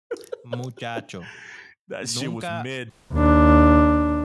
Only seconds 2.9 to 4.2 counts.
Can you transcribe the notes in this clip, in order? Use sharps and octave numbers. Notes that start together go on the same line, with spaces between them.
D#2 D4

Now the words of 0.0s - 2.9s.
Muchacho. That Nunca mid.